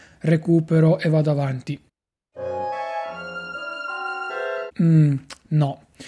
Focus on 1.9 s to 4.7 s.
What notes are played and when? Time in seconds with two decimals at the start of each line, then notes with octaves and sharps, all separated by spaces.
2.37 F#2 B2 C5 C#5 D#5 G#5
2.72 E5 A5 C#6
3.07 E2 F3 F6
3.55 E4 D5 D#6
3.88 F#4 G5 C6
4.29 G#4 B4 C5 E5 F#5 A5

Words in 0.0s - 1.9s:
recupero e vado avanti.